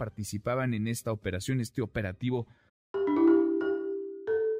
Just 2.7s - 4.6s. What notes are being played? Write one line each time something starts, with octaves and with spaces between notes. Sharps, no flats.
G4
D4
E4
G4
G4
A4